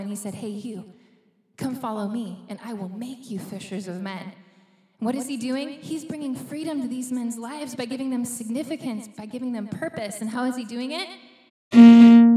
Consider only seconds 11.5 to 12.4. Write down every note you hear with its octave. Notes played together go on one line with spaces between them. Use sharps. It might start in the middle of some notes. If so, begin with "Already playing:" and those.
A#3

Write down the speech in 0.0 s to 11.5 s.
and he said, Hey, you, come follow me, and I will make you fishers of men. what is he doing? He's bringing freedom to these men's lives by giving them significance, by giving them purpose. And how is he doing it?